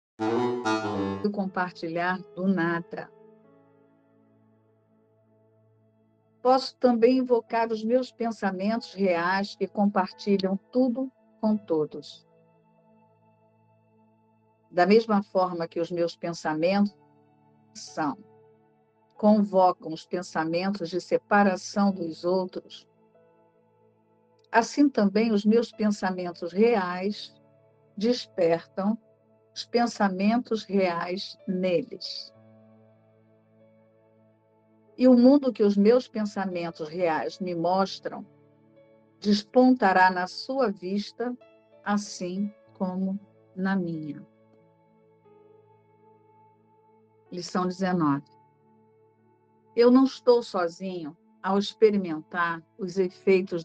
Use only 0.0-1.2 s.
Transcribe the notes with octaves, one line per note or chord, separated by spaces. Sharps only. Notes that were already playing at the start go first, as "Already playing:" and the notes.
A2
A#2
B2
A2
G#2
G2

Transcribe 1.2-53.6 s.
o compartilhar do nada. Posso também invocar os meus pensamentos reais que compartilham tudo com todos. Da mesma forma que os meus pensamentos são, convocam os pensamentos de separação dos outros, assim também os meus pensamentos reais despertam os pensamentos reais neles. E o mundo que os meus pensamentos reais me mostram despontará na sua vista, assim como na minha. Lição 19. Eu não estou sozinho ao experimentar os efeitos